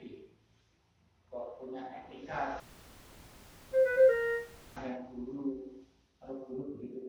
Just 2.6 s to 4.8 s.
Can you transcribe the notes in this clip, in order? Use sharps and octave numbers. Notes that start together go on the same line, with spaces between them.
C5
B4
C5
A#4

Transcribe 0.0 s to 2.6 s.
ini, kok punya etika